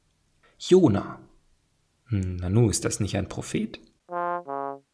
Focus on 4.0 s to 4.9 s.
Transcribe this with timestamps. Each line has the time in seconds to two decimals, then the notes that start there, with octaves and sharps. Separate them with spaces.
4.11 F3
4.47 C#3